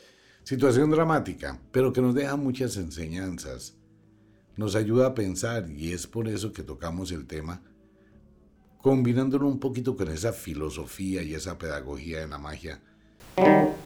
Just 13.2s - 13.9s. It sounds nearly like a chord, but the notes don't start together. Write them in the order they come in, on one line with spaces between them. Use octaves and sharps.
F#3 G3 D#3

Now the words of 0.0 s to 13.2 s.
Situación dramática, pero que nos deja muchas enseñanzas. Nos ayuda a pensar y es por eso que tocamos el tema, combinándolo un poquito con esa filosofía y esa pedagogía de la magia,